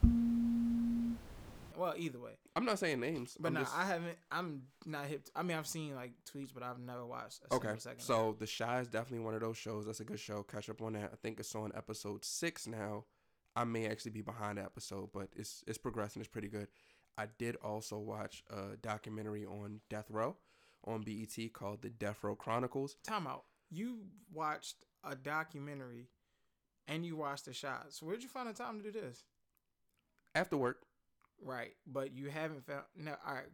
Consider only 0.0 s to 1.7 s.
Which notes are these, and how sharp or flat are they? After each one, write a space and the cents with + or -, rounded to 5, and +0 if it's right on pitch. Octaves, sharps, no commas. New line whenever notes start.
A#3 +10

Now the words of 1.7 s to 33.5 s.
Well, either way. I'm not saying names. But I'm no, just- I haven't. I'm not hip. I mean, I've seen like tweets, but I've never watched a Okay, single second. of so The Chi is definitely one of those shows. That's a good show. Catch up on that. I think it's on episode six now. I may actually be behind the episode, but it's it's progressing. It's pretty good. I did also watch a documentary on death row on BET called The Death Row Chronicles. time out. You watched a documentary, and you watch the shots. Where'd you find the time to do this? After work, Right, but you haven't found. No, all right.